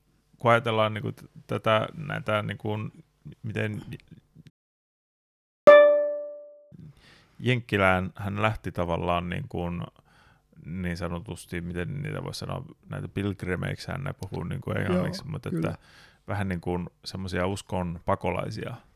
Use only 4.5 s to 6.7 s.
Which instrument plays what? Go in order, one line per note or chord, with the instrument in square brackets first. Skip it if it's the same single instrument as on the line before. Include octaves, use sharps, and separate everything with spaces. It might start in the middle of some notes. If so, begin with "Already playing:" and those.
[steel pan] D5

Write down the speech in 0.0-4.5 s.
kun ajatellaan niin kuin tätä, näitä, niin kuin, miten